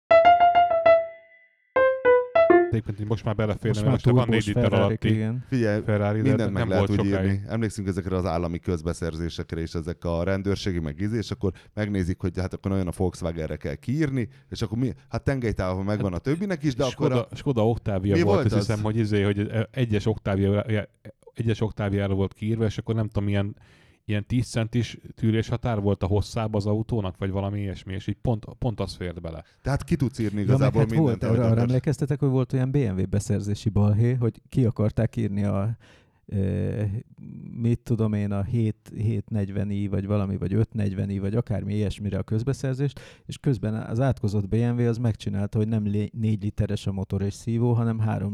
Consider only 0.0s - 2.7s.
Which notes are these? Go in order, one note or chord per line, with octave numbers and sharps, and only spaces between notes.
E5
F5
F5
F5
E5
E5
C5
B4
E5
F4